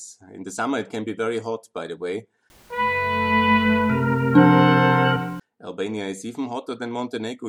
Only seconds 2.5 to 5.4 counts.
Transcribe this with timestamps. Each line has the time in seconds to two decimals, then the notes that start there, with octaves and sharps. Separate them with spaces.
2.72 F#1 A3 B4
3.90 C3 A#4
4.35 F3 D4 A4 C5 F#5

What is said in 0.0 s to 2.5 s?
in the summer it can be very hot, by the way.